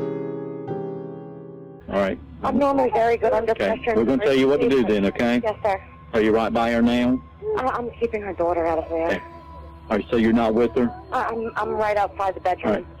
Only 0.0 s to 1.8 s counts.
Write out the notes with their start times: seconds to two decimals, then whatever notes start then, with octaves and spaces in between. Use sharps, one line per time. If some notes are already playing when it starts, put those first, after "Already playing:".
Already playing: C3 E3 G#3 C#4 G#4
0.67 C3 E3 G#3 C#4 G4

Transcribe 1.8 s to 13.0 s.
All right. I'm normally very good under Okay. pressure. We're going to tell you what to do then, okay? Yes, sir. Are you right by her now? I, I'm keeping her daughter out of there. Okay. All right, so you're not with her? I, I'm I'm right outside the bedroom. right.